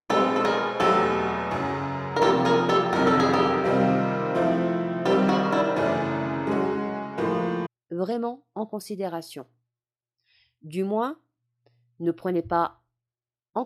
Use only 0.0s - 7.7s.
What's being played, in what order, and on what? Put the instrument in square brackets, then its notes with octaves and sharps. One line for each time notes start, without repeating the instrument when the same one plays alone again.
[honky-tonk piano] B2 G#3 C4 [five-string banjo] G4 A4
[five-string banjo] A4
G#4 A#4
[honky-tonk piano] E2 B2 F#3 A3 [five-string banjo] G4 A4
[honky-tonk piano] F#2 C#3 F#3
[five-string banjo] A#4
[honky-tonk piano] C3 F3 A#3 [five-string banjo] G4 A4
[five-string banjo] G#4 A#4
G4 A4
[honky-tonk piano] F2 C3 D#3 F#3 [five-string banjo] A#4
[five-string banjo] A4
G#4
G4 A4
[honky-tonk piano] C3 D#3 G3 C4 F4
F3 A3 C4 E4
[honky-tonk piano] D#3 G3 C4 [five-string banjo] G4 A4
[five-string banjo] F#4 G#4
D4 E4
[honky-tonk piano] F#2 C#3 E3 A3 C#4 [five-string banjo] D4
[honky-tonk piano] G#3 C#4 F#4
A2 F3 A#3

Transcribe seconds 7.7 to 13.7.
vraiment en considération. Du moins, ne prenait pas en